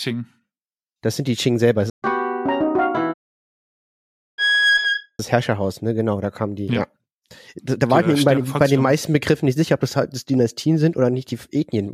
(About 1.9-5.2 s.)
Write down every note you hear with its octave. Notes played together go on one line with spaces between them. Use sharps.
B3 F#4 G4
C#4 A#5
D#4
F#4 F5
E3 E4
G#6